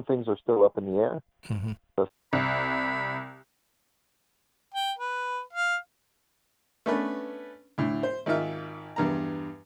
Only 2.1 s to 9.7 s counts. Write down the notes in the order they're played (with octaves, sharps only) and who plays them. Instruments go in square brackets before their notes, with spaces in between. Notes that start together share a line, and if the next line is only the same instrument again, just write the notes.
[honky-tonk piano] C2 [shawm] B5
[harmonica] G5
B4
F5
[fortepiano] A3 B3 C#4 D4 B4
D2 A2 D3
C5
G#1 G#2 D#3 F4 E5 F6
E2 G2 A#5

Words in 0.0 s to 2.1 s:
things are still up in the air. Mm-hmm. So